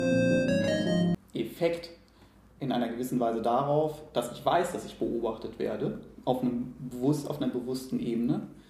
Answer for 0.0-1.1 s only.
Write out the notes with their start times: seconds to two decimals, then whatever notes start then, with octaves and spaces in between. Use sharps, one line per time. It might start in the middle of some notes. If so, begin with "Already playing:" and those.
Already playing: A#1 A#2 F3 C4 C5
0.11 A#2
0.31 A#1
0.48 G#2 C#5
0.64 C#5
0.68 G#1 D#5
0.86 F3 D#5